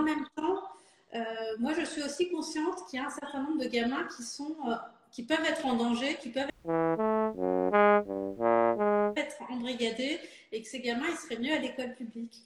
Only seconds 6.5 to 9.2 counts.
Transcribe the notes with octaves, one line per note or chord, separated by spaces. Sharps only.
E3
A3
F#2
G#3
G2
A#2
G#3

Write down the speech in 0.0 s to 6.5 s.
même temps, euh, moi je suis aussi consciente qu'il y a un certain nombre de gamins qui sont euh, qui peuvent être en danger, qui peuvent